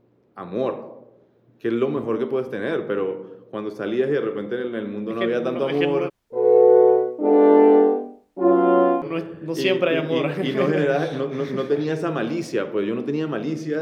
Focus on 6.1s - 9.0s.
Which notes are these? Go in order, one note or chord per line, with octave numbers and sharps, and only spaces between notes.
B2 F#4 A4 B4
G#3 B3 D4 F4 G4 A4
F#3 B3 C#4 F4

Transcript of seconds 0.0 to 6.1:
amor, que es lo mejor que puedes tener, pero cuando salías y de repente en el mundo Es no que había no- tanto que amor.